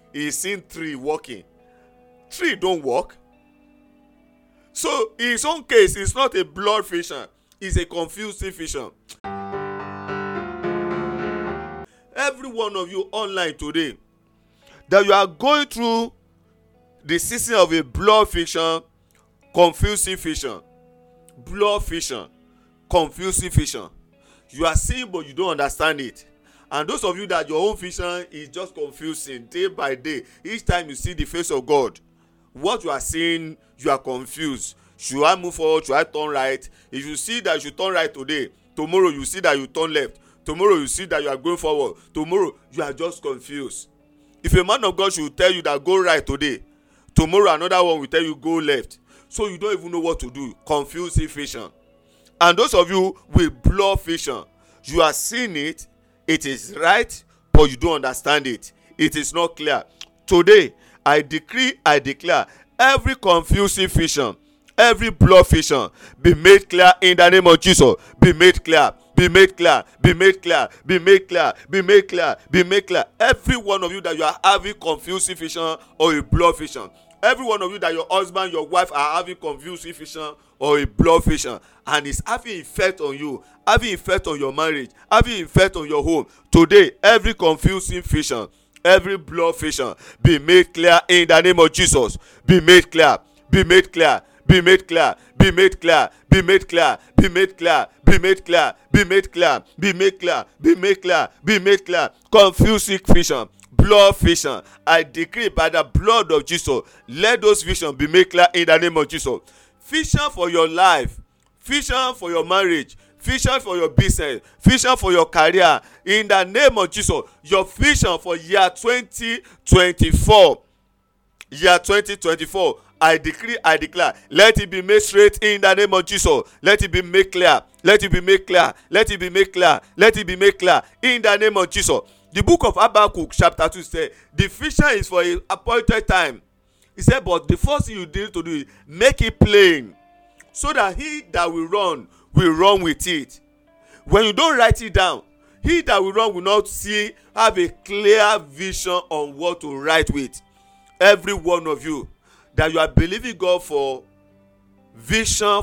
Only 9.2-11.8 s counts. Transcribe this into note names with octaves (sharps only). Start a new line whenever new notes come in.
G2 G4
D3 G3
G2
D3 G3
D2 F4
D3 F3 G#3
D2
D3 F3 G#3
D#2 G4